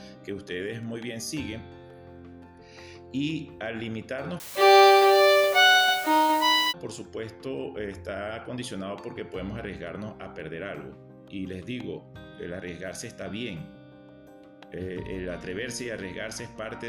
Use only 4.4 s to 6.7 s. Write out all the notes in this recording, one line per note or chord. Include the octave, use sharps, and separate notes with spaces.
G4 D5
D5
F#5
D#4
B5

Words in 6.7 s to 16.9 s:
por supuesto, está condicionado porque podemos arriesgarnos a perder algo. Y les digo, el arriesgarse está bien. Eh, el atreverse y arriesgarse es parte